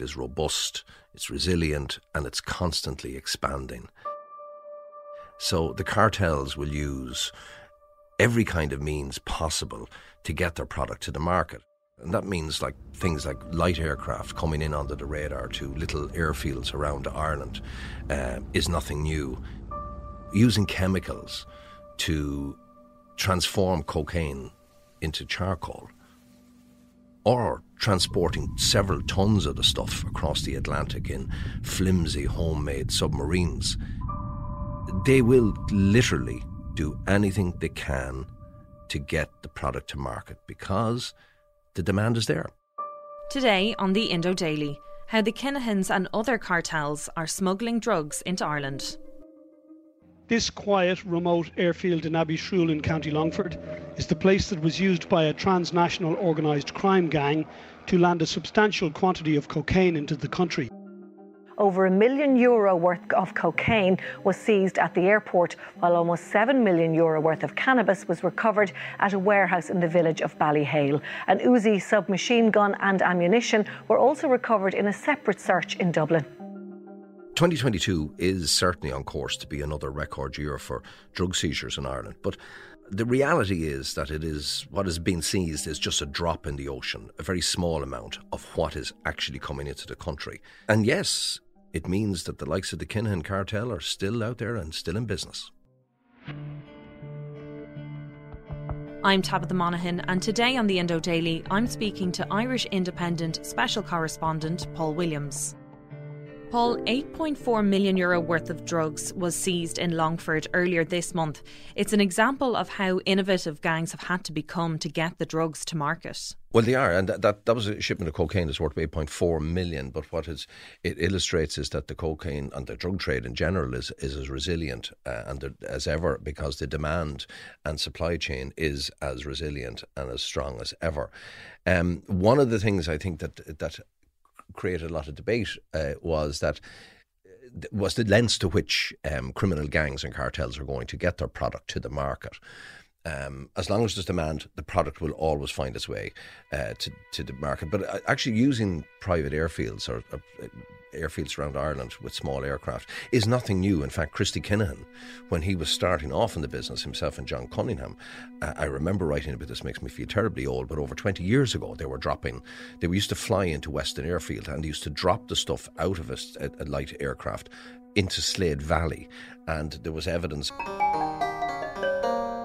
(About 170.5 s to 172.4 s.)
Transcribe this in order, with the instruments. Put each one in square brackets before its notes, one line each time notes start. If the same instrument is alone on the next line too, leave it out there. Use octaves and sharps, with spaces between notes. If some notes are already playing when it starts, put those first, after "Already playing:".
Already playing: [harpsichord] C#4
[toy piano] A#5
[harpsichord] G3
[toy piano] G#5
[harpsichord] D#3
[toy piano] G5
[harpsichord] G4 [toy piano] F5
[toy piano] F5
[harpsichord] C#4
[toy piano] D#5
[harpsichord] G3
[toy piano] C#5
[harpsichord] A#3 [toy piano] C5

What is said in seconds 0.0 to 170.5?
is robust, it's resilient, and it's constantly expanding. So the cartels will use every kind of means possible to get their product to the market. And that means like things like light aircraft coming in under the radar to little airfields around Ireland uh, is nothing new. Using chemicals to transform cocaine into charcoal or transporting several tons of the stuff across the Atlantic in flimsy homemade submarines. They will literally do anything they can to get the product to market because the demand is there. Today on the Indo Daily, how the Kinahans and other cartels are smuggling drugs into Ireland. This quiet, remote airfield in Abbeyshrule in County Longford is the place that was used by a transnational organised crime gang to land a substantial quantity of cocaine into the country. Over a million euro worth of cocaine was seized at the airport, while almost 7 million euro worth of cannabis was recovered at a warehouse in the village of Ballyhale. An Uzi submachine gun and ammunition were also recovered in a separate search in Dublin. 2022 is certainly on course to be another record year for drug seizures in Ireland, but the reality is that it is what is being seized is just a drop in the ocean, a very small amount of what is actually coming into the country. And yes, it means that the likes of the Kinahan cartel are still out there and still in business. I'm Tabitha Monahan, and today on the Indo Daily, I'm speaking to Irish Independent Special Correspondent Paul Williams. Paul, 8.4 million euro worth of drugs was seized in Longford earlier this month. It's an example of how innovative gangs have had to become to get the drugs to market. Well, they are, and that, that, that was a shipment of cocaine that's worth 8.4 million. But what it illustrates is that the cocaine and the drug trade in general is, is as resilient uh, and as ever because the demand and supply chain is as resilient and as strong as ever. Um, one of the things I think that that created a lot of debate uh, was that was the lengths to which um, criminal gangs and cartels are going to get their product to the market. Um, as long as there's demand, the product will always find its way uh, to, to the market. But uh, actually, using private airfields or, or uh, airfields around Ireland with small aircraft is nothing new. In fact, Christy Kinahan, when he was starting off in the business, himself and John Cunningham, uh, I remember writing about this, makes me feel terribly old, but over 20 years ago, they were dropping, they were used to fly into Weston Airfield and they used to drop the stuff out of a, a light aircraft into Slade Valley, and there was evidence